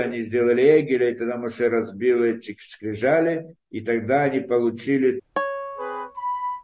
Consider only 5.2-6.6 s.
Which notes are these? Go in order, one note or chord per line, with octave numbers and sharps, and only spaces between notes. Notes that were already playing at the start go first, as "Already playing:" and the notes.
C#5
C4 G#4 B4
B5